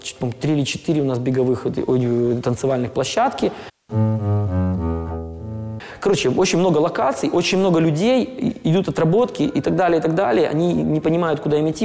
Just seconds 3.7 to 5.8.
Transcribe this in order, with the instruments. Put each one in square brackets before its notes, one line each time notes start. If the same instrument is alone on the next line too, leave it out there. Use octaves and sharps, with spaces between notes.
[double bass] A2
G#2
F#2
E2
A2